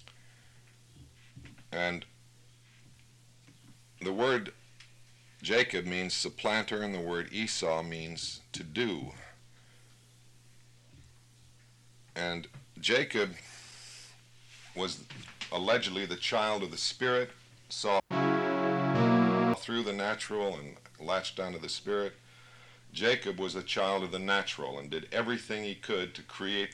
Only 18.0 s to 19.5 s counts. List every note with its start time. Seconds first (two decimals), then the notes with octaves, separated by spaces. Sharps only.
18.10 C#3 F#3 C#4 E4
18.94 B2 F#3 A#3 E4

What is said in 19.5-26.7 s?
through the natural and latched onto the Spirit. Jacob was a child of the natural and did everything he could to create